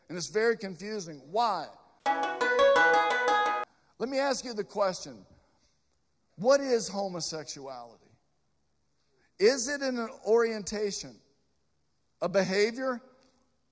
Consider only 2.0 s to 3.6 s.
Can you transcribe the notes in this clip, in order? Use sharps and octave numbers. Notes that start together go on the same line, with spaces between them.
E3 C#4
F#4
B3 B4
C#5
E3 B4
G#4
B3 B4
G#4
B2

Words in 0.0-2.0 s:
And it's very confusing. Why?